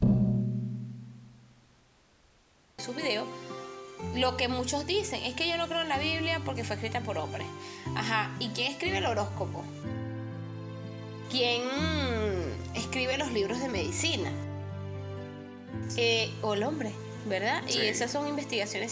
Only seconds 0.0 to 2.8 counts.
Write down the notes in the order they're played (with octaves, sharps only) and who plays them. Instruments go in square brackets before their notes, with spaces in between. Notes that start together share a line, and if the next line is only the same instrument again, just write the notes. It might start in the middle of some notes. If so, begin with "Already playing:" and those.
[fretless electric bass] B2 G3 G#3 A#3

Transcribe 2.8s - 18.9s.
sus videos lo que muchos dicen, es que yo no creo en la Biblia porque fue escrita por hombres. Ajá, ¿y quién escribe el horóscopo? ¿Quién escribe los libros de medicina? Eh, o el hombre, ¿verdad? Sí. Y esas son investigaciones